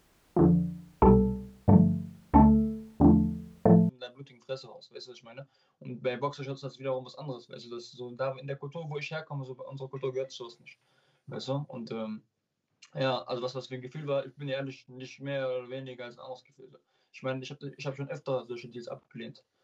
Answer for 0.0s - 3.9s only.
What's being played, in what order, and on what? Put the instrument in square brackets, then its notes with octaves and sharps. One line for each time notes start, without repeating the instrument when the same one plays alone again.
[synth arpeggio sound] F2 D3 F3
C2 B2 G3 A4
G2 D3 F3 A3
D2 D3 A3 A4
E2 D3 F3 A3
A2 F3 A3